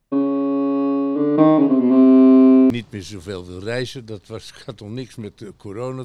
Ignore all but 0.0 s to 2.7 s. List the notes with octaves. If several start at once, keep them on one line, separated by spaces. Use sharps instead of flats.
C#3
D3
D#3
C#3
C3
B2
C3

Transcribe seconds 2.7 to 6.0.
niet meer zoveel wil reizen. Dat was, had toch niks met corona